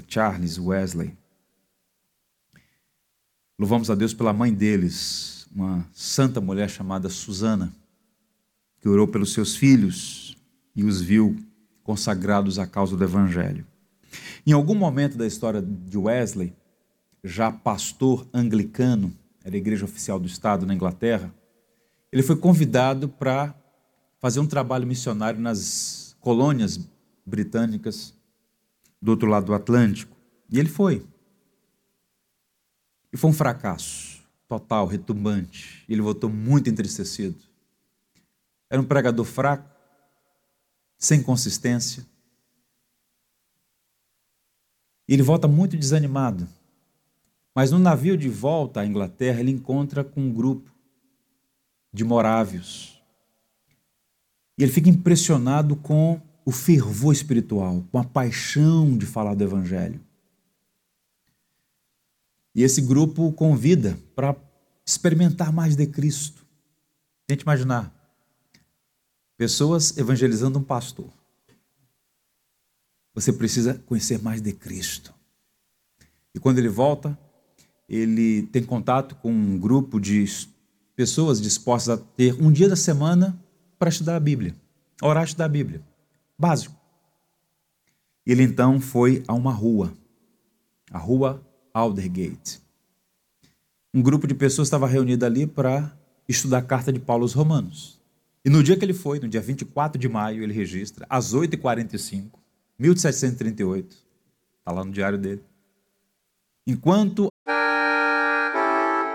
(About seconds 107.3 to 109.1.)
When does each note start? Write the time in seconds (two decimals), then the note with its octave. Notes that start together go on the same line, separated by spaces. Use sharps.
107.48 D4 A#4 G5 G#5
108.54 C#4 E4 G4 A4